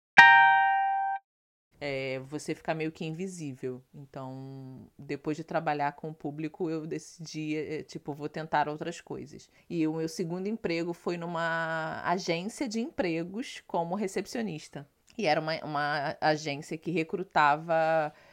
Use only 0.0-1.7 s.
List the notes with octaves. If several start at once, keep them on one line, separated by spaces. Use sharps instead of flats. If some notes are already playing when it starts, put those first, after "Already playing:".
G5 A#5